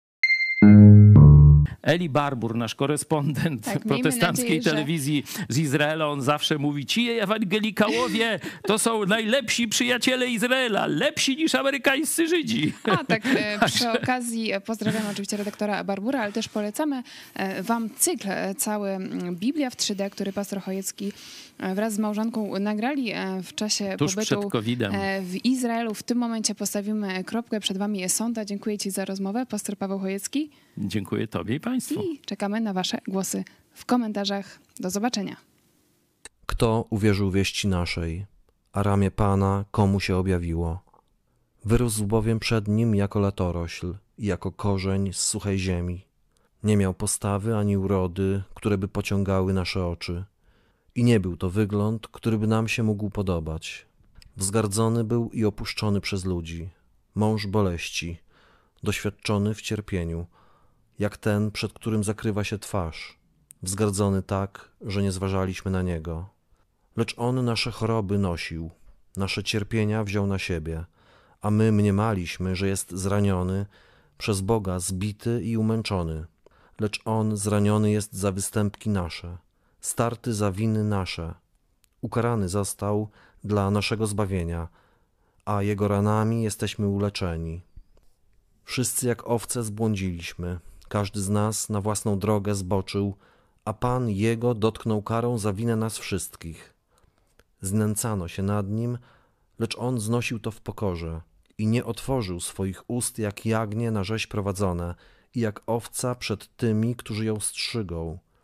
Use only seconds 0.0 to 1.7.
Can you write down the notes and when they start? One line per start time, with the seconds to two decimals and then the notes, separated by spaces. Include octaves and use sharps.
0.23 C7
0.62 G#2
1.16 D2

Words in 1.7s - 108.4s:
Eli Barbur, nasz korespondent tak, protestanckiej nadzieję, telewizji że... z Izraela, on zawsze mówi, ci ewangelikałowie to są najlepsi przyjaciele Izraela, lepsi niż amerykańscy Żydzi. A tak, e, przy okazji pozdrawiamy oczywiście redaktora Barbura, ale też polecamy e, wam cykl e, cały Biblia w 3D, który pastor Chojecki wraz z małżonką nagrali w czasie Tuż pobytu w Izraelu. W tym momencie postawimy kropkę. Przed wami jest Sonda. Dziękuję ci za rozmowę pastor Paweł Chojecki. Dziękuję Tobie i Państwu. I czekamy na Wasze głosy w komentarzach. Do zobaczenia. Kto uwierzył wieści naszej, a ramię Pana komu się objawiło? Wyrósł bowiem przed nim jako latorośl i jako korzeń z suchej ziemi. Nie miał postawy ani urody, które by pociągały nasze oczy. I nie był to wygląd, który by nam się mógł podobać. Wzgardzony był i opuszczony przez ludzi, mąż boleści, doświadczony w cierpieniu, jak ten, przed którym zakrywa się twarz, wzgardzony tak, że nie zważaliśmy na niego. Lecz on nasze choroby nosił, nasze cierpienia wziął na siebie, a my mniemaliśmy, że jest zraniony, przez Boga zbity i umęczony. Lecz on zraniony jest za występki nasze, starty za winy nasze. Ukarany został dla naszego zbawienia, a jego ranami jesteśmy uleczeni. Wszyscy jak owce zbłądziliśmy, każdy z nas na własną drogę zboczył, a Pan Jego dotknął karą za winę nas wszystkich. Znęcano się nad Nim, lecz On znosił to w pokorze i nie otworzył swoich ust jak jagnię na rzeź prowadzone i jak owca przed tymi, którzy ją strzygą.